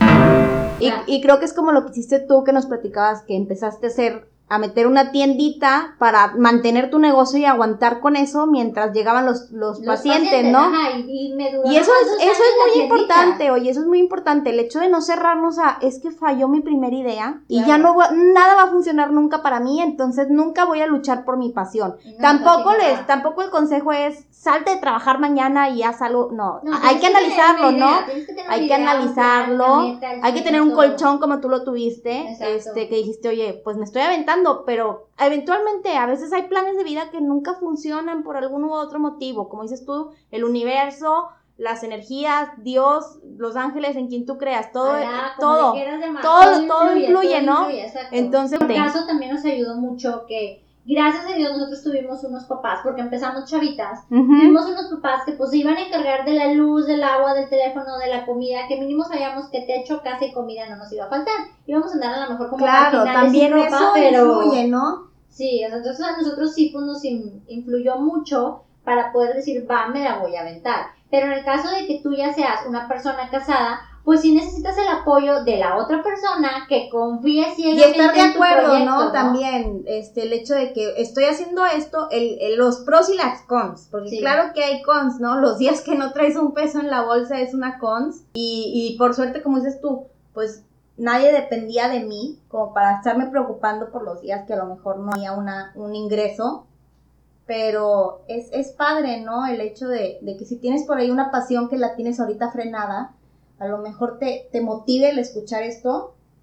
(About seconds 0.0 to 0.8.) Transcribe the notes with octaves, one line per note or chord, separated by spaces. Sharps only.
A2
D#3
C3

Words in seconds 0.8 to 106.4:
y, y creo que es como lo que hiciste tú que nos platicabas, que empezaste a hacer a meter una tiendita para mantener tu negocio y aguantar con eso mientras llegaban los, los, pacientes, ¿no? y, eso es, eso es muy importante, oye, eso es muy importante, el hecho de no cerrarnos a, es que falló mi primera idea y ya no nada va a funcionar nunca para mí, entonces nunca voy a luchar por mi pasión. tampoco les, tampoco el consejo es, salte de trabajar mañana y haz algo, no, hay que, analizarlo, ¿no? hay que analizarlo, hay que tener un colchón como tú lo tuviste, este, que dijiste, oye, pues me estoy aventando pero eventualmente a veces hay planes de vida que nunca funcionan por algún u otro motivo, como dices tú, el universo, las energías, Dios, los ángeles en quien tú creas, todo, todo, todo, todo, influye, ¿no? Entonces, en caso también nos ayudó mucho que gracias a Dios nosotros tuvimos unos papás, porque empezamos chavitas, tuvimos unos papás que pues iban a encargar de la luz, del agua, del teléfono, de la comida, que mínimo sabíamos que techo, casa y comida no nos iba a faltar. Íbamos a andar a lo mejor como Claro, también eso pero... influye, ¿no? Sí, entonces a nosotros sí pues, nos influyó mucho para poder decir, va, me la voy a aventar. Pero en el caso de que tú ya seas una persona casada, pues si necesitas el apoyo de la otra persona que confíe ciegamente y estar de acuerdo, ¿no? También este el hecho de que estoy haciendo esto, el, los pros y las cons, porque claro que hay cons, ¿no? Los días que no traes un peso en la bolsa es una cons y, y por suerte como dices tú, pues nadie dependía de mí como para estarme preocupando por los días que a lo mejor no había una, un ingreso pero es, es padre, ¿no? El hecho de, de que si tienes por ahí una pasión que la tienes ahorita frenada, a lo mejor te, te motive el escuchar esto